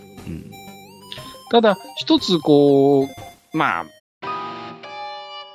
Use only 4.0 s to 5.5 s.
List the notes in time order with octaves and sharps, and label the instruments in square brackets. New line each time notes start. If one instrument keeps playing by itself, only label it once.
[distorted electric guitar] A#2 E3 [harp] G4 D#6 [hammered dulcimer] B5
[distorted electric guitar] D5 [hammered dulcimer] G#5